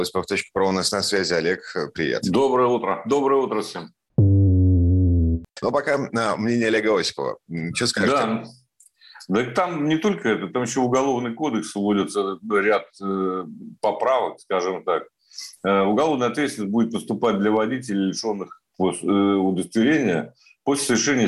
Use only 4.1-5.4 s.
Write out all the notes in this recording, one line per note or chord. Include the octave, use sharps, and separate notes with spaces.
G2
F#2
F2
F#2
F2
E2